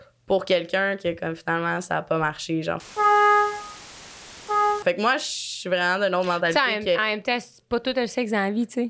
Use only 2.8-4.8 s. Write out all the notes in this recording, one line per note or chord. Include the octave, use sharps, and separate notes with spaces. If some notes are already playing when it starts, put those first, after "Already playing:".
G#4
G#4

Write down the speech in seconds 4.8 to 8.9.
Fait que moi, je suis vraiment d'une autre mentalité en, que... en même temps, c'est pas tout le sexe dans la vie, tu sais.